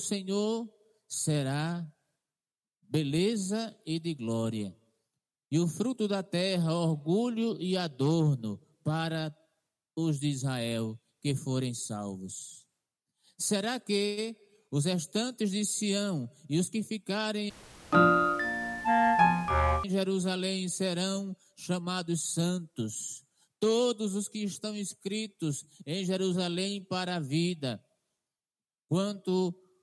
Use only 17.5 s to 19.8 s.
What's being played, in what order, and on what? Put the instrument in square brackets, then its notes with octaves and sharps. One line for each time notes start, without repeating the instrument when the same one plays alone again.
[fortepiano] F3 D4 [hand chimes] D#6 F6
[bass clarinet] A#3 [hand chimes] A6
[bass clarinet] A#3 [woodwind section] A5
[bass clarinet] F3 [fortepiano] G#5
[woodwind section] D#2 [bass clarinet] B2 [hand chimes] D6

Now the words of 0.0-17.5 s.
Senhor será beleza e de glória, e o fruto da terra, orgulho e adorno para os de Israel que forem salvos. Será que os restantes de Sião e os que ficarem